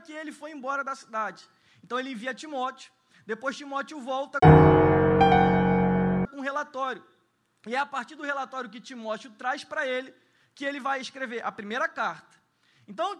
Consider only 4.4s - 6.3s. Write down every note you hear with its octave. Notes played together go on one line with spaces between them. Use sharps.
F#1 F#2 D#3 F#5
G5
F#5